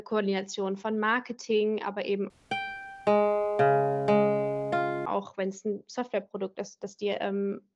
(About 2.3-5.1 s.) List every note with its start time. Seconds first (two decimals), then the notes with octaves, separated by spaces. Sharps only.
2.51 G5
3.07 G#3
3.59 C#3
4.08 G#3
4.72 F4